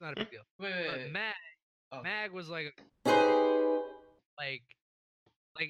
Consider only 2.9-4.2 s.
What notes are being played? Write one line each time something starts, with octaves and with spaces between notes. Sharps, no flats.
C#4 D#4 G4 G#4 B4 C5